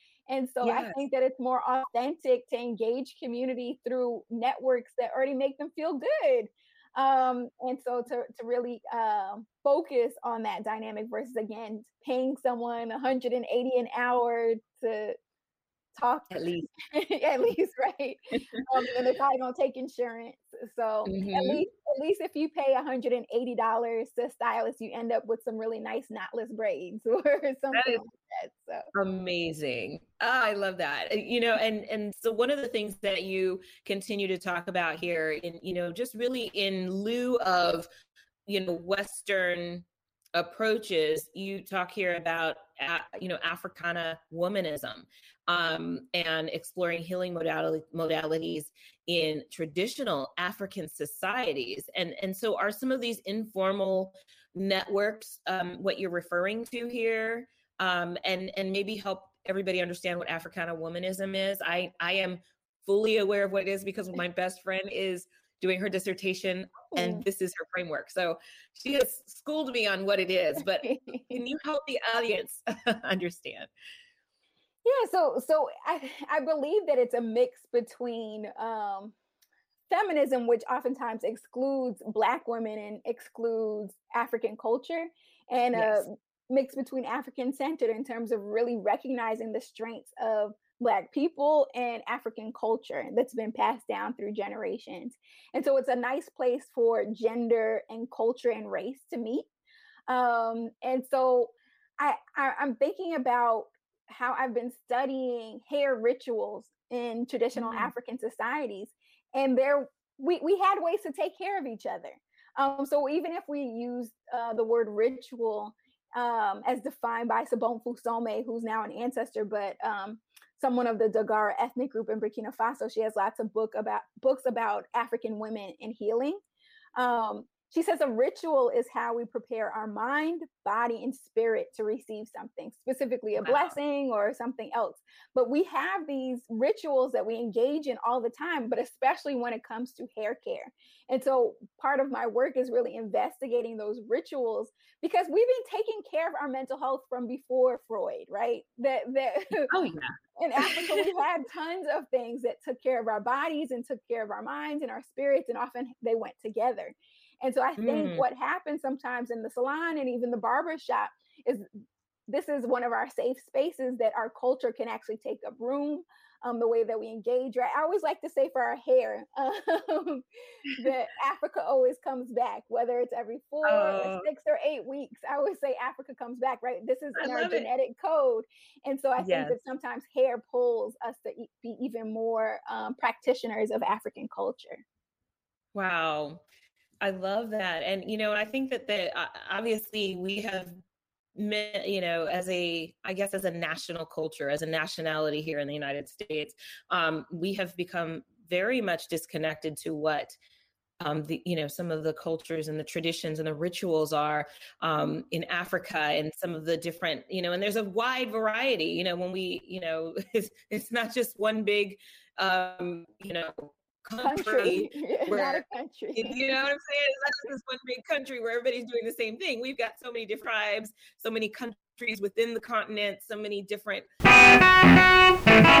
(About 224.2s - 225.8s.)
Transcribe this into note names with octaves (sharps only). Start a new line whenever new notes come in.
B3 G4
F#4
F2
F#4
E3 A3
C#4 E4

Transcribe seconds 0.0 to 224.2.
and so yes. I think that it's more authentic to engage community through networks that already make them feel good. Um, and so to, to really uh, focus on that dynamic versus again paying someone 180 an hour to talk at least. at least right? Um, and they probably don't take insurance. So mm-hmm. at least at least if you pay $180 to a stylist you end up with some really nice knotless braids or something that like that so. amazing. Oh, i love that. You know and and so one of the things that you continue to talk about here in you know just really in lieu of you know western approaches you talk here about you know africana womanism um, and exploring healing modality, modalities in traditional african societies. And and so are some of these informal networks um, what you're referring to here? Um, and and maybe help everybody understand what africana womanism is. I i am fully aware of what it is because my best friend is doing her dissertation and this is her framework. So she has schooled me on what it is, but can you help the audience understand? Yeah, so so I I believe that it's a mix between um feminism which oftentimes excludes black women and excludes African culture and yes. a mix between African centered in terms of really recognizing the strengths of Black people and African culture that's been passed down through generations. And so it's a nice place for gender and culture and race to meet. Um, and so I, I, I'm thinking about how I've been studying hair rituals in traditional mm-hmm. African societies, and there we, we had ways to take care of each other. Um, so even if we use uh, the word ritual um, as defined by Sobonfu Some, who's now an ancestor, but um, someone of the Dagara ethnic group in Burkina Faso. She has lots of book about books about African women and healing. Um, she says a ritual is how we prepare our mind, body, and spirit to receive something, specifically a wow. blessing or something else. But we have these rituals that we engage in all the time, but especially when it comes to hair care. And so part of my work is really investigating those rituals because we've been taking care of our mental health from before Freud, right? That that oh yeah. In Africa, we had tons of things that took care of our bodies and took care of our minds and our spirits, and often they went together. And so I think mm. what happens sometimes in the salon and even the barber shop is this is one of our safe spaces that our culture can actually take up room. Um, the way that we engage, right? I always like to say for our hair um, that Africa always comes back, whether it's every four or oh. six or eight weeks. I always say Africa comes back, right? This is in our genetic it. code. And so I yes. think that sometimes hair pulls us to be even more um, practitioners of African culture. Wow. I love that. And, you know, I think that the, uh, obviously we have, you know, as a, I guess, as a national culture, as a nationality here in the United States, um, we have become very much disconnected to what um, the you know some of the cultures and the traditions and the rituals are um, in Africa and some of the different you know and there's a wide variety you know when we you know it's, it's not just one big um, you know country, country. where not a country. You know what I'm saying? It's not this one big country where everybody's doing the same thing. We've got so many different tribes, so many countries within the continent, so many different